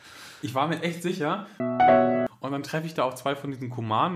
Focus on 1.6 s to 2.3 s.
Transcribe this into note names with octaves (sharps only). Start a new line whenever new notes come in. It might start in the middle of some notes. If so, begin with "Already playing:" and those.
Already playing: B2 E5
F#5
B2 C#5 E5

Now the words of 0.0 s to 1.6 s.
Ich war mir echt sicher.